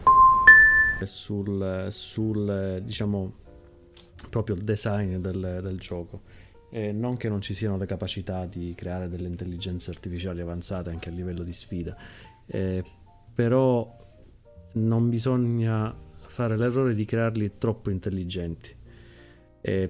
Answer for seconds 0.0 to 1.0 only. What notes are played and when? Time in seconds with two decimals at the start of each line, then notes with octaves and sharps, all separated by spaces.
0.07 C6
0.47 A6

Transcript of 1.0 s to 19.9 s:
eh. sul, sul, diciamo, proprio il design del, del gioco. Eh, non che non ci siano le capacità di creare delle intelligenze artificiali avanzate anche a livello di sfida, eh, però non bisogna fare l'errore di crearli troppo intelligenti, eh,